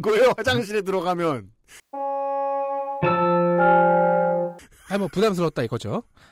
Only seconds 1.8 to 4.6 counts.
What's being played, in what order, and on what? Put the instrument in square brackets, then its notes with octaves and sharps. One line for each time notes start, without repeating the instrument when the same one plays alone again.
[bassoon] C#4
[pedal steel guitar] F3 A5 E6
[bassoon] G3 [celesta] G#5 F6